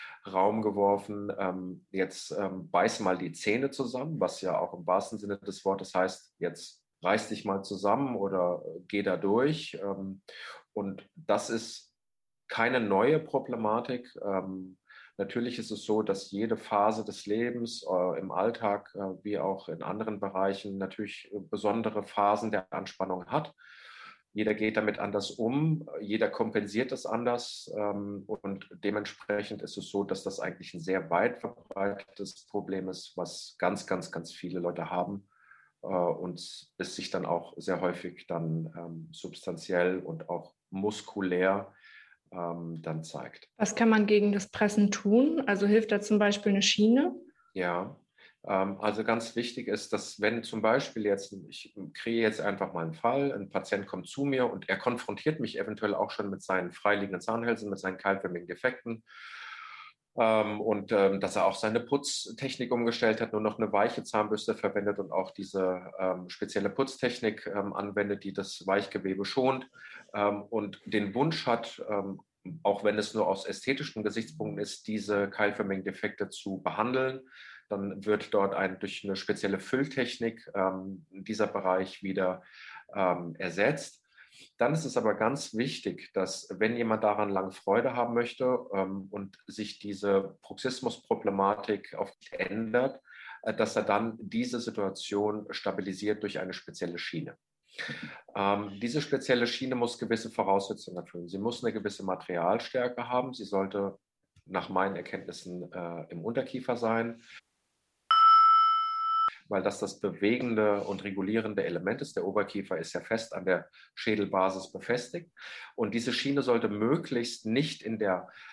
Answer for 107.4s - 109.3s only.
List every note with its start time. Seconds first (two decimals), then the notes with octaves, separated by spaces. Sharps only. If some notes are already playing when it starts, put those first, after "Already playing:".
108.11 E6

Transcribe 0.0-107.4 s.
Raum geworfen. Ähm, jetzt ähm, beiß mal die Zähne zusammen, was ja auch im wahrsten Sinne des Wortes heißt, jetzt reiß dich mal zusammen oder geh da durch. Ähm, und das ist keine neue Problematik. Ähm, Natürlich ist es so, dass jede Phase des Lebens äh, im Alltag äh, wie auch in anderen Bereichen natürlich besondere Phasen der Anspannung hat. Jeder geht damit anders um, jeder kompensiert es anders ähm, und dementsprechend ist es so, dass das eigentlich ein sehr weit verbreitetes Problem ist, was ganz, ganz, ganz viele Leute haben äh, und es sich dann auch sehr häufig dann ähm, substanziell und auch muskulär ähm, dann zeigt. Was kann man gegen das Pressen tun? Also hilft da zum Beispiel eine Schiene? Ja, ähm, also ganz wichtig ist, dass wenn zum Beispiel jetzt, ich kriege jetzt einfach mal einen Fall, ein Patient kommt zu mir und er konfrontiert mich eventuell auch schon mit seinen freiliegenden Zahnhälsen, mit seinen keilförmigen Defekten Ähm, und ähm, dass er auch seine Putztechnik umgestellt hat, nur noch eine weiche Zahnbürste verwendet und auch diese ähm, spezielle Putztechnik ähm, anwendet, die das Weichgewebe schont ähm, und den Wunsch hat, ähm, auch wenn es nur aus ästhetischen Gesichtspunkten ist, diese keilförmigen Defekte zu behandeln. Dann wird dort ein, durch eine spezielle Fülltechnik dieser Bereich wieder ersetzt. Dann ist es aber ganz wichtig, dass wenn jemand daran lang Freude haben möchte ähm, und sich diese Bruxismus-Problematik auf ändert, äh, dass er dann diese Situation stabilisiert durch eine spezielle Schiene. Ähm, diese spezielle Schiene muss gewisse Voraussetzungen erfüllen. Sie muss eine gewisse Materialstärke haben. Sie sollte nach meinen Erkenntnissen äh, im Unterkiefer sein,